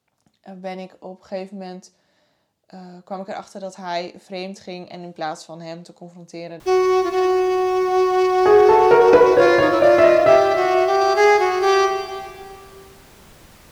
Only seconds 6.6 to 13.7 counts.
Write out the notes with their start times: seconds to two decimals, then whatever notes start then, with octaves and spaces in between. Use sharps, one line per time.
6.66 F#4
7.04 F4
7.12 F#4
8.46 G#4
8.69 A4
8.91 A#4
9.13 B4
9.36 F4 C#5
9.58 D#4 C#5
9.71 E4
9.82 F4 D5
9.98 E5
10.04 D#5
10.26 G4 E5
10.56 F#4
10.87 G4
11.16 G#4
11.39 F#4
11.61 G4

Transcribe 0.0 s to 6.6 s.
eh, ben ik op een gegeven moment eh, kwam ik erachter dat hij vreemd ging en in plaats van hem te confronteren